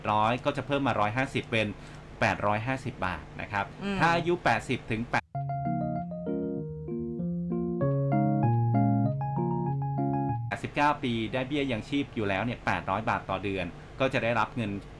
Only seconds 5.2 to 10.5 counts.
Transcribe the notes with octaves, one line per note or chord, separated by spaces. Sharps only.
C#3 F5
F5
F3 A#3 D#4 F5
D#5
F3 F5
D#5
G#3 C#4 F4 A#4
A#4
D#3
A#3 F4
F3
A#3 F4
C#3 C#5
G#3 D#4 F5
A#2 G#5
G#3 C#4 F5
C#3 D#5
G#5
F3 A#3 F4 A#5
A#5
C#3 G#5
G#5
G#3 C#4 F4 F5
G#5
A#2 G#5